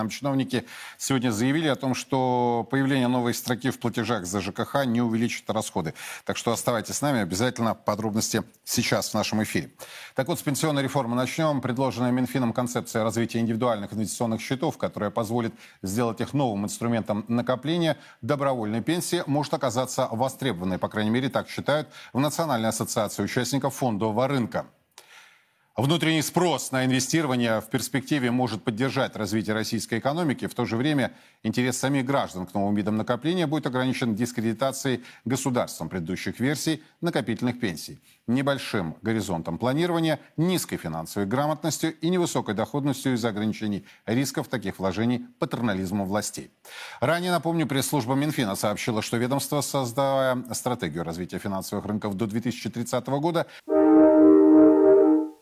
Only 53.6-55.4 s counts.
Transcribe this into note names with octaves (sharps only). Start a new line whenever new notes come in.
D#4 G4 A4 A#4 D#5